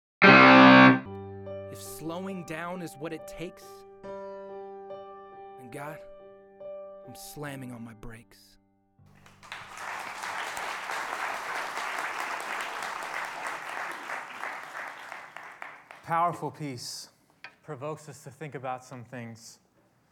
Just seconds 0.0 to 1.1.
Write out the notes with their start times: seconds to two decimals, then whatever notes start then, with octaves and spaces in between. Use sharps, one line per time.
0.24 C3 G3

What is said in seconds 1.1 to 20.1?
If slowing down is what it takes, then God, I'm slamming on my brakes. Powerful piece provokes us to think about some things.